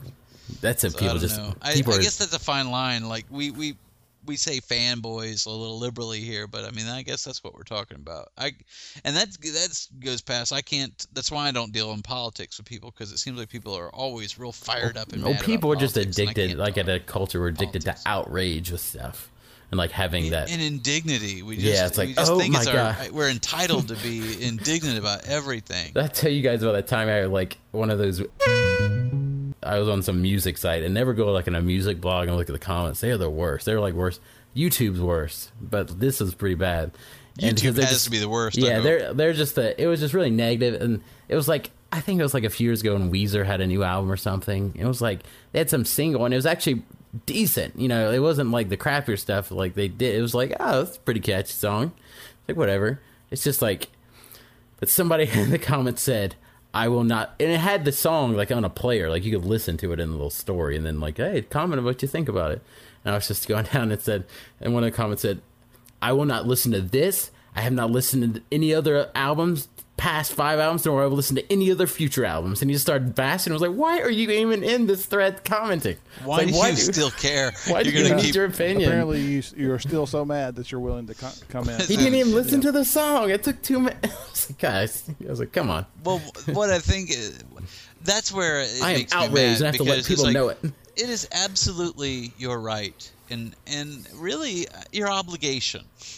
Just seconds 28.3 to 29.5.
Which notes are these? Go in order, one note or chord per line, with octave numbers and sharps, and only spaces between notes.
C#5
A#2 B4
F#2
G#2
B2
C#3